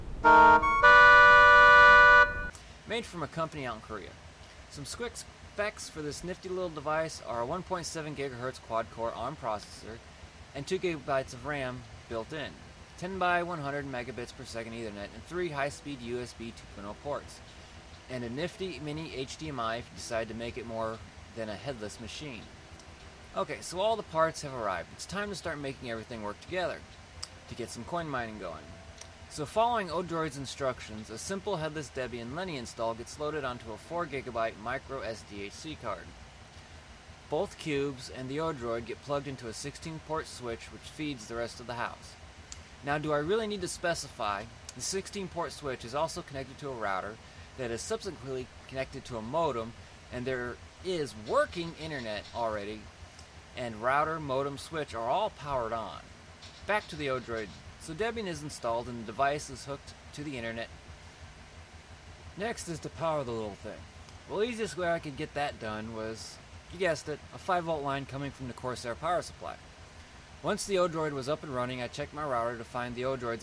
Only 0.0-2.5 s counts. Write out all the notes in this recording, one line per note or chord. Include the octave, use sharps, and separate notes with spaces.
A3 D#4 A#4
C#6
B4 D5